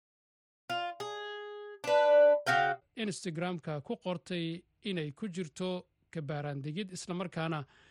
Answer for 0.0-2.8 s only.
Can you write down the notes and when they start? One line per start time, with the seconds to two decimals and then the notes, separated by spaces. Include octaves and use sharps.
0.70 F4
1.00 G#4
1.84 D4 B4
2.46 C#3 F#4 F5 G5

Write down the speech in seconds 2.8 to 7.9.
instagram-ka ku qortay inay ku jirto kabaaraandegid islamarkaana